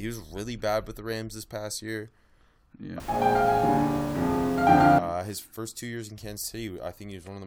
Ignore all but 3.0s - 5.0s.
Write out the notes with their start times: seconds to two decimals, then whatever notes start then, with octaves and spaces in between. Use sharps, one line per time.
3.08 A#1 A#2 G#3 G#5
3.22 G5
3.35 F5
3.48 G#5
3.61 D#2 D3 G3
4.15 F2 C3 F3 G#3
4.58 F5
4.67 F2 D3 F3 G5
4.80 F5